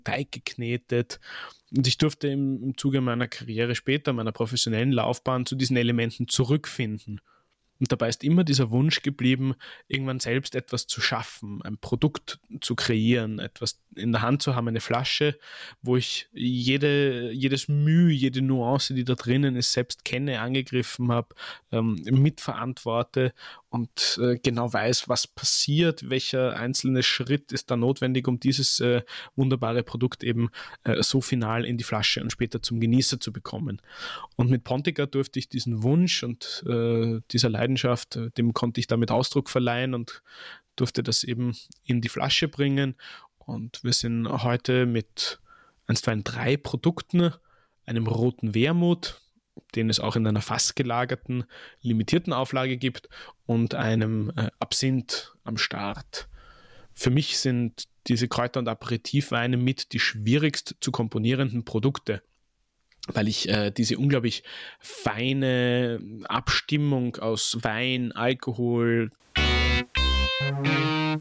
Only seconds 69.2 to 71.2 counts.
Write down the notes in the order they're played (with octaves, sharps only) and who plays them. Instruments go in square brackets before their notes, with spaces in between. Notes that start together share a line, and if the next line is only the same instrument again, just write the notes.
[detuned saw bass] D2 [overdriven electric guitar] B3 F#4
[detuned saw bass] C2 [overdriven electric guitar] C5
[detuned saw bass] C#3
[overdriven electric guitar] D#3